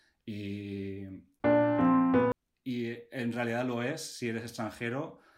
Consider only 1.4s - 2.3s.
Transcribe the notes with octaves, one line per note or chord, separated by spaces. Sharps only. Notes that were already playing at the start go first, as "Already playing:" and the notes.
A#2 D4
F3 C4
A#2 B3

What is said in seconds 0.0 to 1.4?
Y,